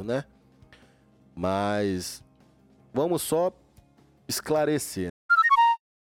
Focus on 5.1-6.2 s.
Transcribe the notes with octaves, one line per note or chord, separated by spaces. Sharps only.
F6
E6
A#6
C#6
A#5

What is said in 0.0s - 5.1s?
né? Mas vamos só esclarecer,